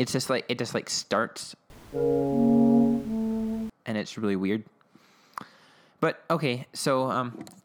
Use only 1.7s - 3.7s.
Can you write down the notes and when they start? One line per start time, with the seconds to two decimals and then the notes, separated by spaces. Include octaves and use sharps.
1.94 C#3 A#4
2.31 A#3
3.04 A3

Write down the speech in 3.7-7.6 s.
and it's really weird. But okay, so um,